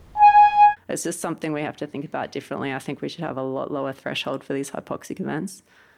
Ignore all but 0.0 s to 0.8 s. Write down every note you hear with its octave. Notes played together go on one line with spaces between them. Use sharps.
G#5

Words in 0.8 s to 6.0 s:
it's just something we have to think about differently. I think we should have a lot lower threshold for these hypoxic events.